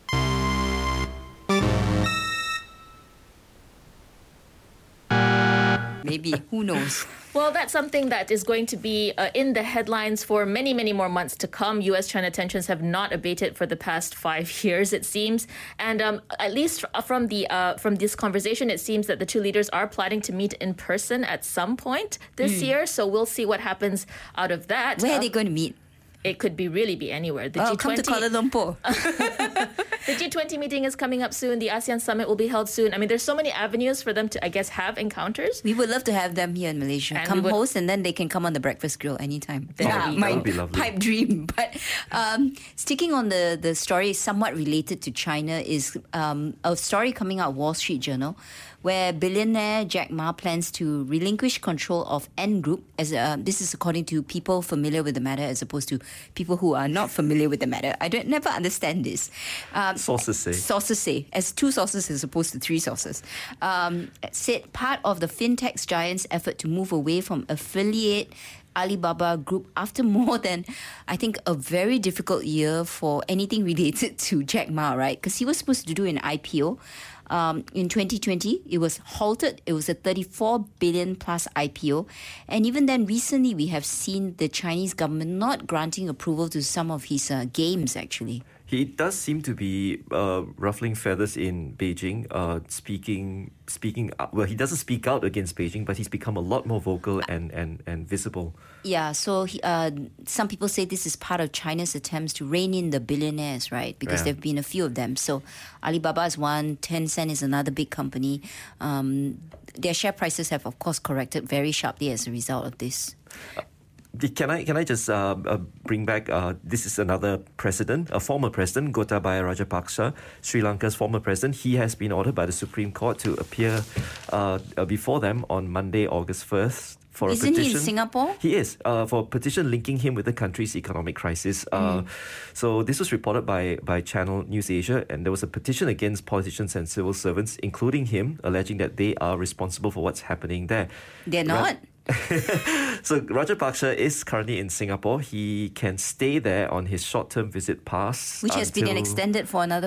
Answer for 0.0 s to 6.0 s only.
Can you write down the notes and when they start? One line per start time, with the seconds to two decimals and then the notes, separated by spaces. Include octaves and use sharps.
0.09 C2 C6
1.49 G3 D6 A6
1.61 B1 G#2
2.04 E6 A#6
5.11 A#2 G3 F#5 G#5